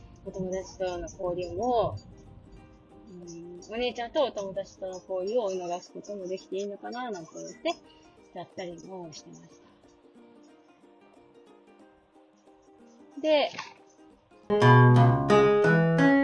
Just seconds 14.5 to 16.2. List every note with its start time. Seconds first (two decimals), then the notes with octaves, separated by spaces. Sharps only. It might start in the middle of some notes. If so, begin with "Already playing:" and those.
Already playing: G#3
14.62 B2
14.96 C#2
15.30 G#3
15.64 E3
15.98 C#4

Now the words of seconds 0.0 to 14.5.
お友達との交流も、うん、お姉ちゃんとお友達との交流を促すこともできていいのかななんて思って、やったりもしてました。で、